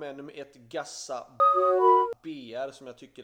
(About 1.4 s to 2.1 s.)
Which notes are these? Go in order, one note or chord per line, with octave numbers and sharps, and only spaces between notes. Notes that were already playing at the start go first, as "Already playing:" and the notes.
Already playing: C#5 D#6
F#4
A#4 B5